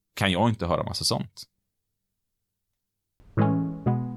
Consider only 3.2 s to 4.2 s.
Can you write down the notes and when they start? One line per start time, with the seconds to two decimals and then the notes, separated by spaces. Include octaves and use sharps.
3.37 A2 E3 G#3 C#4
3.86 B2 G#3 B3